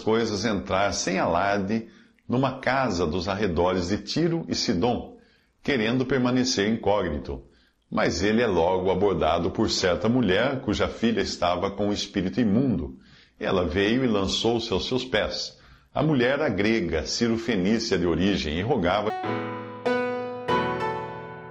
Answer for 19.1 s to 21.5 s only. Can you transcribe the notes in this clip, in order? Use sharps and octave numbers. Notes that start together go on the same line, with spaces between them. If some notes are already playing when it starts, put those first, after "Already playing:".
Already playing: F#4
A2 G#3 B3
B3 B4
E2 B2 F#3 A3 B4 B5
A4 A5